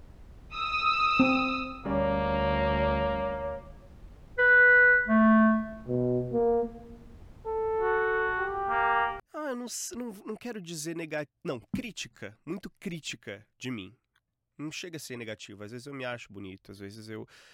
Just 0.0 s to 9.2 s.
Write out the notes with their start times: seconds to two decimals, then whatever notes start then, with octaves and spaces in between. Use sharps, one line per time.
0.55 D#6 E6
1.20 C4
1.86 D2 G3 A#3 C#4 C#5 D5
4.38 B4
5.08 A3
5.88 B2
6.32 A#3
7.47 A4
7.81 F#4
8.39 G4
8.70 A#3